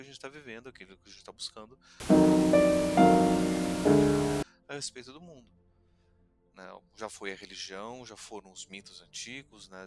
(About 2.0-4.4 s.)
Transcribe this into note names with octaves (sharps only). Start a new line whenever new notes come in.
F2 D#3 F#3 D#4
D5
F2 D#3 F#3 F5
D2 D3 G#3